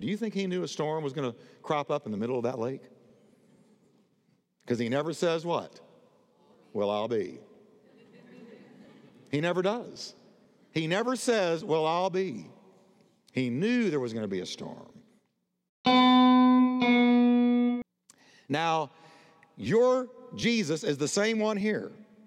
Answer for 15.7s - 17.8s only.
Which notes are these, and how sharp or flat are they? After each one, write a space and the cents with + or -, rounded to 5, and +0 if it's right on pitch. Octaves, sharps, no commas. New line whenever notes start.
B3 +40
B3 -30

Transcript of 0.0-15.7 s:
Do you think he knew a storm was going to crop up in the middle of that lake? Because he never says what? Well, I'll be. He never does. He never says, Well, I'll be. He knew there was going to be a storm.